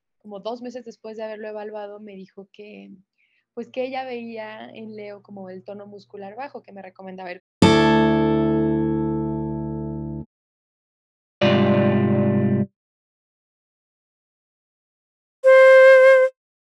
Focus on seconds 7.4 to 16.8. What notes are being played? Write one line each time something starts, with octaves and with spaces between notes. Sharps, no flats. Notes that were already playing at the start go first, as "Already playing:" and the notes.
D2 E4 A4
C2 G#2 G3 F4 D5
C5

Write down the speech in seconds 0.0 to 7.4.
como dos meses después de haberlo evaluado, me dijo que, pues que ella veía en Leo como el tono muscular bajo, que me recomendaba ir